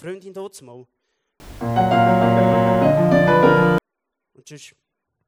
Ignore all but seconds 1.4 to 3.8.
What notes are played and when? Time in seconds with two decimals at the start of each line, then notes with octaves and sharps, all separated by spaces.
1.61 A#2
1.76 F#3 F#5
1.91 A#2 F5
2.06 F#3
2.21 A#2 F5
2.37 F#3
2.51 A#2
2.66 F#3
2.81 D3 D#5
2.97 F3
3.11 D3 D5
3.27 F3 B4
3.42 D3 A#4
3.57 F3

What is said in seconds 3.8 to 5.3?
Und sonst